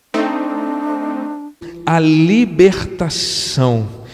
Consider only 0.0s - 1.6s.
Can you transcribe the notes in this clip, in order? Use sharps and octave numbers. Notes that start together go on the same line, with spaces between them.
A3 C4 D4 D#4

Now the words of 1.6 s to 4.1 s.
a libertação